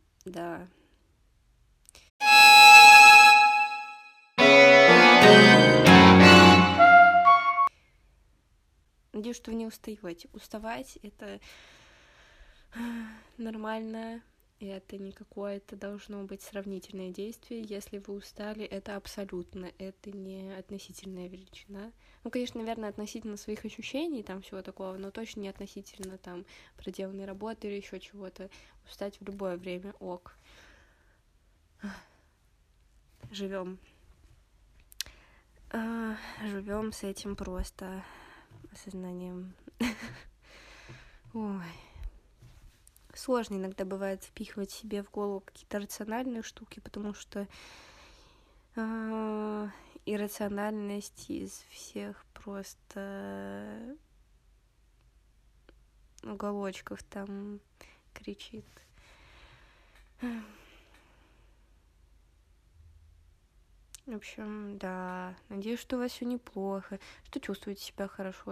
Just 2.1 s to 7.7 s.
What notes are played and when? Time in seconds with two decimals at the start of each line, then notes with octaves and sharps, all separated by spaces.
2.25 G#5 E6
4.40 C#3 B3 C#5 E5
4.87 F3 A#3 D4 D5 G#5
5.21 C3 F#3 G#3 A#5 G6
5.51 D2 D#3
5.86 F#2 A2 A#4 F#5 G#5
6.20 G#2 F3 D4 C#6 E6 F#6
6.79 F5
7.26 C#6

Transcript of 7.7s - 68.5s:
Надеюсь, что вы не устаете. Уставать это нормально, и это не какое-то должно быть сравнительное действие. Если вы устали, это абсолютно, это не относительная величина. Ну, конечно, наверное, относительно своих ощущений, там всего такого, но точно не относительно там проделанной работы или еще чего-то. Устать в любое время ок. Живем. А, живем с этим просто осознанием. Ой сложно иногда бывает впихивать себе в голову какие-то рациональные штуки, потому что э, иррациональность из всех просто уголочков там кричит. В общем, да. Надеюсь, что у вас все неплохо, что чувствуете себя хорошо.